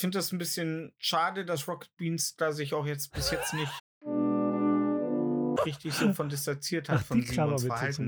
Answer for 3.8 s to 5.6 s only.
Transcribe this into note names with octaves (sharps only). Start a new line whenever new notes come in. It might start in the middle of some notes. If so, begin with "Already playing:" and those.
B2 G#3 B3 D4
D4
D3 F3 B3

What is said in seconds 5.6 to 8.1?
richtig so von distanziert hat Ach, von Simons Verhalten.